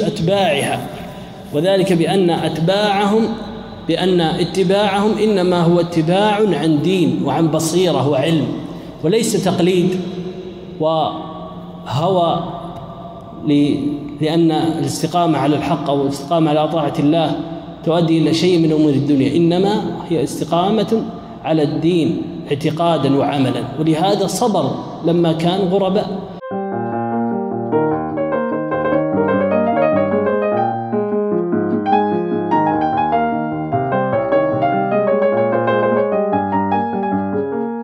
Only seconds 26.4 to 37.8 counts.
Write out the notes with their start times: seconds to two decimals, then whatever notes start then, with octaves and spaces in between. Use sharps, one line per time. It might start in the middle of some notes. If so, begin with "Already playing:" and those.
Already playing: C5
26.51 G3
26.72 A#2
26.92 A#2
27.12 A#3
27.31 G3
27.51 A#2
27.72 D#3 A#4
27.91 D#2
28.11 D#2
28.17 C#5
28.32 A#3 C5
28.51 D#3 C5
28.71 D#2 C5
28.84 C5
28.92 D#3 C#5
29.12 G2 A#4
29.28 G2 C5
29.40 C#5
29.51 A#3 D#5
29.67 F5
29.72 D#3 C#5
29.82 D#5
29.92 G2 C#5
30.11 G#3 C#5
30.26 C5
30.32 G#3
30.42 D#5
30.52 A#2
30.57 G5
30.71 A#2
30.92 G#3
31.12 G#3
31.31 F3
31.52 G#2
31.72 G#2
31.86 G5
31.91 G#3 G#5
32.11 F3
32.31 G#2
32.51 D#3 A#5
32.66 D#2 G#5
32.81 G5
32.92 D#2 G#5
33.12 A#3 F5
33.32 D#3
33.51 D#2
33.72 C3 F5
33.92 G3 C5
34.12 C2 C#5
34.32 D#3 C#5
34.52 C3
34.62 F5
34.72 G3
34.91 G#3 D#5
35.07 G#3 C#5
35.22 C#5
35.32 A#2
35.37 C#5
35.52 A#2 C5
35.67 G#3 C5
35.83 C5
35.91 G#3
35.96 C#5
36.12 G3 D#5
36.32 G2 G#5
36.52 G2 A#5
36.71 A#3 G#5
36.93 G3
37.03 G#5
37.11 G2
37.32 C#3
37.52 A#3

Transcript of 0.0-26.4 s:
أتباعها. وذلك بأن أتباعهم بأن اتباعهم إنما هو اتباع عن دين وعن بصيرة وعلم وليس تقليد وهوى لأن الاستقامة على الحق أو الاستقامة على طاعة الله تؤدي إلى شيء من أمور الدنيا. إنما هي استقامة على الدين اعتقادا وعملا. ولهذا صبر لما كان غرباء.